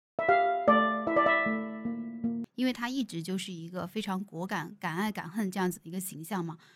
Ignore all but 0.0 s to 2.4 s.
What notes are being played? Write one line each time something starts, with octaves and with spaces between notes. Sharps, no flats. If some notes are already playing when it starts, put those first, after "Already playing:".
E5
G4 F5
A3 D5
E4 E5
D5
E5
A3
A#3
A#3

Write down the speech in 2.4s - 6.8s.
因为她一直就是一个非常果敢、敢爱敢恨这样子的一个形象嘛。